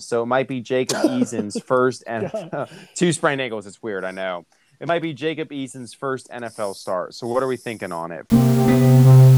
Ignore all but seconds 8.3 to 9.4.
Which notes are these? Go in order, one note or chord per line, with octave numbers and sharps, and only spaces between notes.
C3 A#3
C3
B3
C3
C3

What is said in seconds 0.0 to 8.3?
So it might be Jacob Eason's first and two sprained ankles. It's weird, I know. It might be Jacob Eason's first NFL start. So what are we thinking on it?